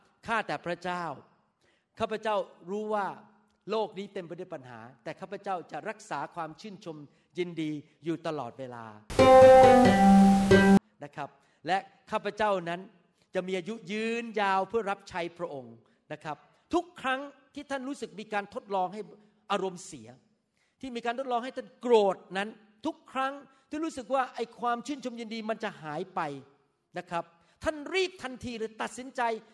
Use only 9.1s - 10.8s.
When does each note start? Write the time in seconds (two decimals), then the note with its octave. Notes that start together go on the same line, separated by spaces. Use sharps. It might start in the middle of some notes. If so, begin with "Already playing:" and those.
9.19 C4
9.42 C4
9.63 B3
9.85 G3
10.51 G3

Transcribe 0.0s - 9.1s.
ข้าแต่พระเจ้าข้าพเจ้ารู้ว่าโลกนี้เต็มไปด้วยปัญหา แต่ข้าพเจ้าจะรักษาความชื่นชมยินดีอยู่ตลอดเวลา